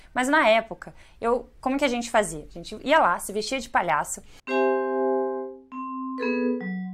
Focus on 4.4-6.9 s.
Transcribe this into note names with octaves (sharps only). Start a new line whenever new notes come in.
C4 G4 C5 E5 G#5
C4
B3 G#4 A4 B4
F#3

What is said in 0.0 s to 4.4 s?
Mas na época, eu, como que a gente fazia? A gente ia lá, se vestia de palhaço